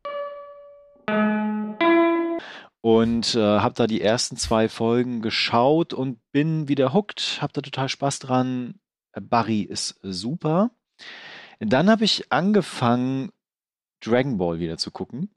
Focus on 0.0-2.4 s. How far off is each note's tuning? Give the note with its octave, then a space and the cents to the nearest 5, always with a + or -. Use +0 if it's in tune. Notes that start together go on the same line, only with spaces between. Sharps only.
D5 -40
G#3 +40
E4 +30